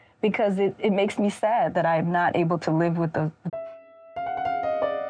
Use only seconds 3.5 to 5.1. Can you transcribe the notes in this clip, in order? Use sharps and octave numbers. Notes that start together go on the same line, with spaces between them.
E5
F5
F#5
F#5
F5
D#5
D5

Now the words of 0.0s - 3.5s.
because it, it makes me sad that I'm not able to live with the, the